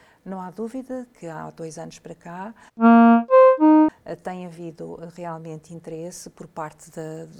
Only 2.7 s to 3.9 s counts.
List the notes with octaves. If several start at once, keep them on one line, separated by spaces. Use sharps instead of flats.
A#3
C5
D#4